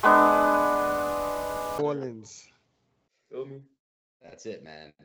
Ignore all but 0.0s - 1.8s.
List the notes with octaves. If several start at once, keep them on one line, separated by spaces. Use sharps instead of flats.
G#3 B3 D4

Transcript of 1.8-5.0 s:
Orleans. Feel me? That's it, man.